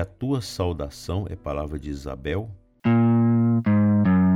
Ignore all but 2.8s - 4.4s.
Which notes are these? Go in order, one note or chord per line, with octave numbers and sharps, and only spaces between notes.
A#2
G#2
F#2